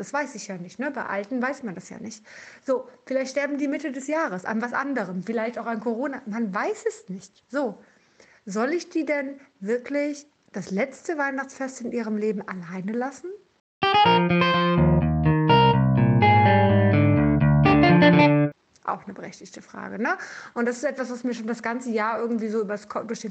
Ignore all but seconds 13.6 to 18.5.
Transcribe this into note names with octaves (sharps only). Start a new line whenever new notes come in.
G4
G#4
F3 A#4
F3
C5
F3
D#2
D#2
D#3
C2 A#4
C2
A#2
G#2 G#4
G3
G#2
D3
D2
D2
D3 G4
F4
F3
D4
D3
D4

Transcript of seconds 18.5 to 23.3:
Auch eine berechtigte Frage. Ne? Und das ist etwas, was mir schon das ganze Jahr irgendwie so übers, durch den